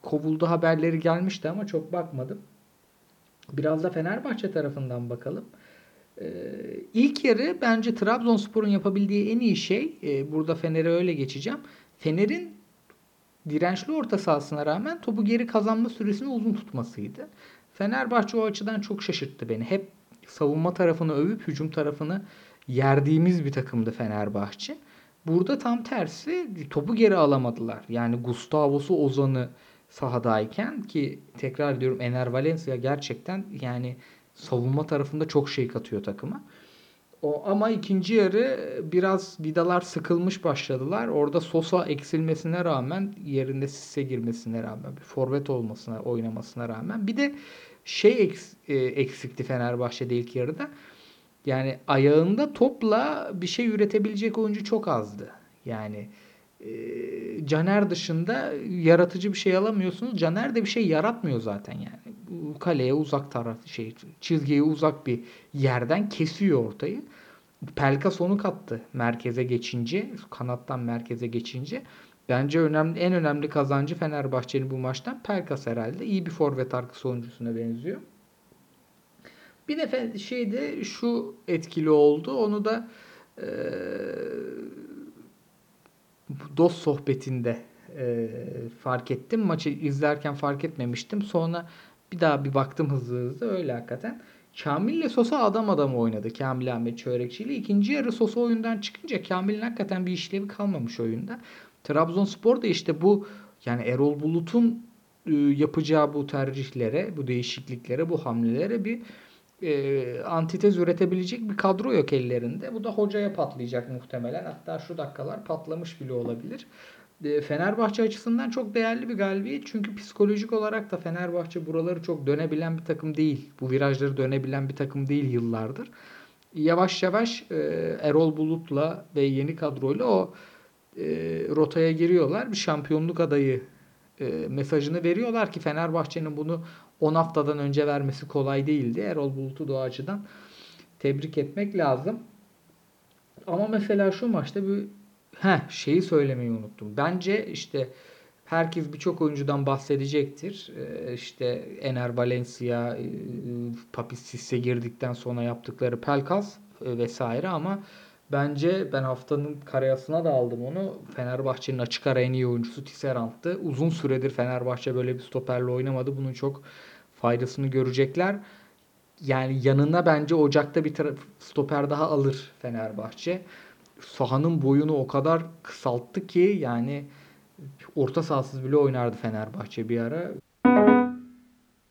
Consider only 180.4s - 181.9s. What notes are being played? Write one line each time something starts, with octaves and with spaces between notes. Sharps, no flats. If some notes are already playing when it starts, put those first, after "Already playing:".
B3
G#3
B3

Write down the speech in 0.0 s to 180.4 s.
Kovuldu haberleri gelmişti ama çok bakmadım. Biraz da Fenerbahçe tarafından bakalım. Ee, ilk yarı bence Trabzonspor'un yapabildiği en iyi şey e, burada Fener'e öyle geçeceğim. Fener'in dirençli orta sahasına rağmen topu geri kazanma süresini uzun tutmasıydı. Fenerbahçe o açıdan çok şaşırttı beni. Hep savunma tarafını övüp hücum tarafını yerdiğimiz bir takımdı Fenerbahçe. Burada tam tersi topu geri alamadılar. Yani Gustavo'su Ozan'ı sahadayken ki tekrar ediyorum Ener Valencia gerçekten yani savunma tarafında çok şey katıyor takıma. O, ama ikinci yarı biraz vidalar sıkılmış başladılar. Orada Sosa eksilmesine rağmen yerinde Sisse girmesine rağmen bir forvet olmasına oynamasına rağmen bir de şey eks, e, eksikti Fenerbahçe'de ilk yarıda. Yani ayağında topla bir şey üretebilecek oyuncu çok azdı. Yani e, Caner dışında yaratıcı bir şey alamıyorsunuz. Caner de bir şey yaratmıyor zaten yani kaleye uzak taraf şey çizgiye uzak bir yerden kesiyor ortayı. Pelkas onu kattı merkeze geçince, kanattan merkeze geçince. Bence önemli en önemli kazancı Fenerbahçe'nin bu maçtan Pelkas herhalde. iyi bir forvet arkası oyuncusuna benziyor. Bir de şeyde şu etkili oldu. Onu da e, dost sohbetinde e, fark ettim. Maçı izlerken fark etmemiştim. Sonra bir daha bir baktım hızlı hızlı öyle hakikaten. Kamil'le Sosa adam adam oynadı. Kamil Ahmet Çörekçi ile. İkinci yarı Sosa oyundan çıkınca Kamil'in hakikaten bir işlevi kalmamış oyunda. Trabzonspor da işte bu yani Erol Bulut'un e, yapacağı bu tercihlere, bu değişikliklere, bu hamlelere bir e, antitez üretebilecek bir kadro yok ellerinde. Bu da hocaya patlayacak muhtemelen. Hatta şu dakikalar patlamış bile olabilir. E, Fenerbahçe açısından çok değerli bir galibiyet. Çünkü psikolojik olarak da Fenerbahçe buraları çok dönebilen bir takım değil. Bu virajları dönebilen bir takım değil yıllardır. Yavaş yavaş e, Erol Bulut'la ve yeni kadroyla o e, rotaya giriyorlar. Bir şampiyonluk adayı mesajını veriyorlar ki Fenerbahçe'nin bunu 10 haftadan önce vermesi kolay değildi. Erol Bulut'u da o açıdan tebrik etmek lazım. Ama mesela şu maçta bir heh, şeyi söylemeyi unuttum. Bence işte herkes birçok oyuncudan bahsedecektir. Ee, işte Ener Valencia, e, Papis Sisse girdikten sonra yaptıkları Pelkas e, vesaire ama Bence ben haftanın karayasına da aldım onu. Fenerbahçe'nin açık ara en iyi oyuncusu Tisserant'tı. Uzun süredir Fenerbahçe böyle bir stoperle oynamadı. Bunun çok faydasını görecekler. Yani yanına bence Ocak'ta bir stoper daha alır Fenerbahçe. Sahanın boyunu o kadar kısalttı ki yani orta sahasız bile oynardı Fenerbahçe bir ara.